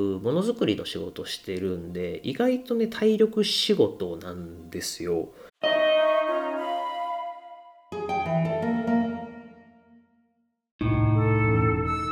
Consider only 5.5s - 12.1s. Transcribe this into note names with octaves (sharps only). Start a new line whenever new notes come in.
D#4 D#5 E5 C#6
C#4 F4 A#5
F5 B5
G#4
G5
E3
A4
A#3
A#3
D#1 C2 A2 D#4
A4
E1 E3 C#4
E6